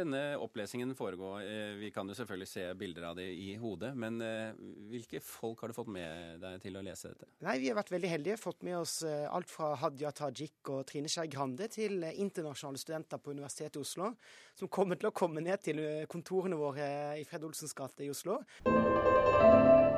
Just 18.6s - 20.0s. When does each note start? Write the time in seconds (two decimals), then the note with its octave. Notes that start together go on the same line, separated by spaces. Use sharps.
18.66 A2 E3 A3 C5
18.76 D5
18.86 C5
18.96 D5
19.06 C5
19.16 D5
19.26 C5
19.33 D5
19.40 D3 A3 C4 E5
19.52 D5
19.65 E5
19.78 D5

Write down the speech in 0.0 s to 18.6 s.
denne opplesingen foregå? Eh, vi kan jo selvfølgelig se bilder av det i hodet, men eh, hvilke folk har du fått med deg til å lese dette? Nei, Vi har vært veldig heldige. Fått med oss eh, alt fra Hadia Tajik og Trine Skei Grande til internasjonale studenter på Universitetet i Oslo, som kommer til å komme ned til kontorene våre i Fred Olsens gate i Oslo.